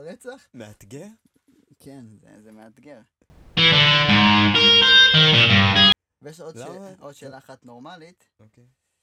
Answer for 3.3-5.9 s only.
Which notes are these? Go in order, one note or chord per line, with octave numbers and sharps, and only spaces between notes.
E3
D3
G#2
A#4
C5
D#3
A#2
G2
G#4